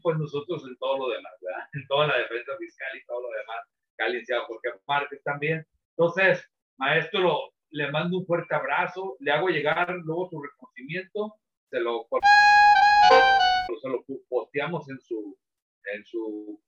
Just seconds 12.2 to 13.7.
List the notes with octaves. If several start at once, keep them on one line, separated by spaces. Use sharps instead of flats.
G#5
G5
G#5
F#5
A#4 C5 G5
F#5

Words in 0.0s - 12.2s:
pues nosotros en todo lo demás, ¿verdad? En toda la defensa fiscal y todo lo demás, el licenciado Jorge Márquez también. Entonces, maestro, le mando un fuerte abrazo, le hago llegar luego su reconocimiento se lo,